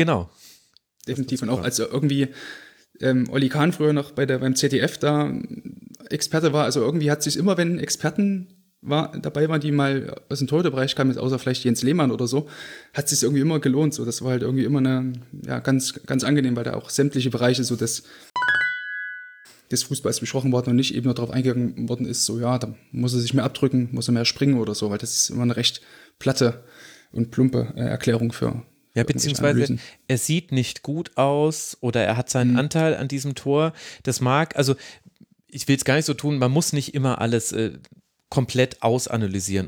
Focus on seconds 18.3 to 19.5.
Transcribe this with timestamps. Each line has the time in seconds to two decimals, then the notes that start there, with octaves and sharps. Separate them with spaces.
18.36 B5
18.42 F#6
18.48 G#6
18.55 F#6
18.61 B6